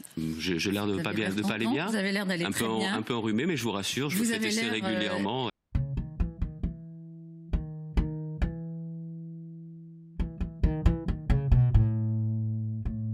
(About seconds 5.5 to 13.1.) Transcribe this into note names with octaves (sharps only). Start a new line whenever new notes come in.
C#3
D#3
E3
D#3
E3
D#3
D#3
E3
E3
E3
D#3
E3
D#3
C#3
B2
A2
A2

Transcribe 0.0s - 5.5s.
J'ai j'ai l'air de pas bien, de pas aller bien. vous avez l'air d'aller un très en- bien. un peu enrhumé, mais je vous rassure, je Vous vous fais tester l'air, régulièrement.